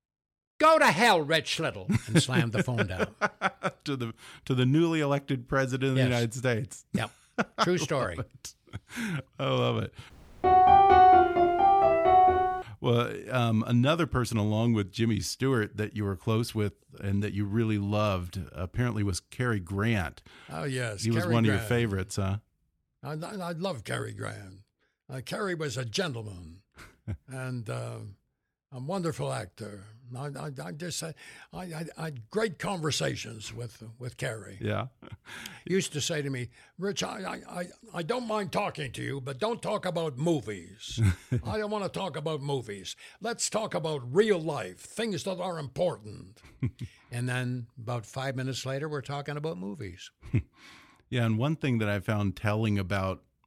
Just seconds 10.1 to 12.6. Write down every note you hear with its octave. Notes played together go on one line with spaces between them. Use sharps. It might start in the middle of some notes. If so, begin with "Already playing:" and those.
F#4 F#5
G4 G5
F#4 F#5
F4 F5
F4 F5
G4 G5
E4 E5
F#4 F#5
F#4 F#5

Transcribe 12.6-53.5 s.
Well, um, another person along with Jimmy Stewart that you were close with and that you really loved apparently was Cary Grant. Oh, yes. He was Cary one of your favorites, huh? I, I, I love Cary Grant. Uh, Cary was a gentleman and uh, a wonderful actor. I, I, I just I, I, I had great conversations with with Cary. Yeah. He used to say to me, "Rich, I, I, I, I don't mind talking to you, but don't talk about movies. I don't want to talk about movies. Let's talk about real life, things that are important." And then about five minutes later, we're talking about movies. Yeah, and one thing that I found telling about